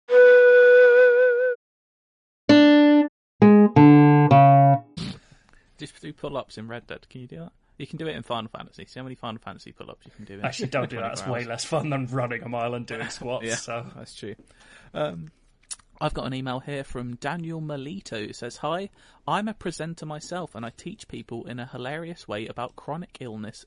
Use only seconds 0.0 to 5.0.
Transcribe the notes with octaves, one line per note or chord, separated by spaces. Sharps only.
B4
D4
G#3
D3
C#3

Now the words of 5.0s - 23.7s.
Just do pull-ups in Red Dead. Can you do that? You can do it in Final Fantasy. See how many Final Fantasy pull-ups you can do. In Actually, don't do that. It's way less fun than running a mile and doing squats. Yeah, So that's true. Um, I've got an email here from Daniel Melito who says, Hi, I'm a presenter myself and I teach people in a hilarious way about chronic illness